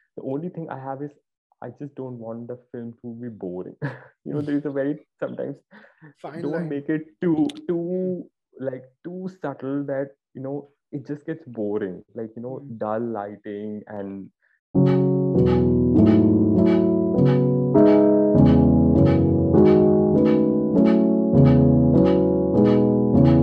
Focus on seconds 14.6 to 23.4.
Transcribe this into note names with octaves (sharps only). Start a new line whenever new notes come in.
C#3 F#3 C#4
E2 B2 F#3 B3 F#4
G#2 F#3 A3 E4
F#3 A3 E4
C#3 F#3 B3
G#3 D#4 G#4 B4 E5
E2 C#3 G#3 C#4
F#2 C#3 E3 B3
D#3 G#3 D#4 F#4
D#3 A3 C#4 F#4 B4
F#3 A3 C#4 E4
E2 C#3 G#3
F#3 C#4 E4 B4
B2 G#3 B3 D#4 G#4
E2 C#3 E3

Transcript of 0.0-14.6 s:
the only thing i have is i just don't want the film to be boring you know there is a very sometimes Fine don't line. make it too too like too subtle that you know it just gets boring like you know mm. dull lighting and